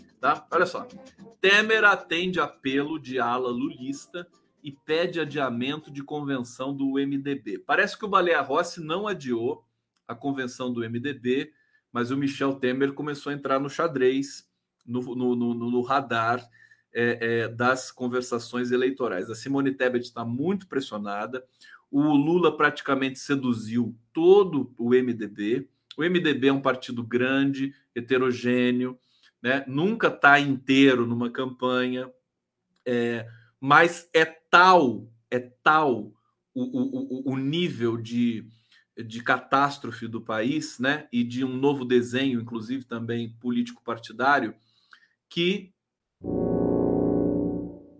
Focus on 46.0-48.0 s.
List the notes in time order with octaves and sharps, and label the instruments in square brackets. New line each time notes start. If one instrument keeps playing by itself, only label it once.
[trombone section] A#1 F2 E3 F#3 D4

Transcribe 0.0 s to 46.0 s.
tá? Olha só. Temer atende apelo de ala lulista e pede adiamento de convenção do MDB. Parece que o Baleia Rossi não adiou a convenção do MDB, mas o Michel Temer começou a entrar no xadrez, no, no, no, no radar é, é, das conversações eleitorais. A Simone Tebet está muito pressionada. O Lula praticamente seduziu todo o MDB. O MDB é um partido grande, heterogêneo, né? nunca está inteiro numa campanha, é, mas é tal, é tal o, o, o nível de de catástrofe do país, né, e de um novo desenho, inclusive também político partidário, que